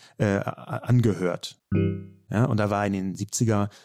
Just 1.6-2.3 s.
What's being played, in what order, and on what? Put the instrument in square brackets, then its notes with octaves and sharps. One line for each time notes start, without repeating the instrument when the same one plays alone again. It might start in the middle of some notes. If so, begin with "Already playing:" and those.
[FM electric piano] G2 E3 G3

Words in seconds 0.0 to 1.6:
äh, angehört.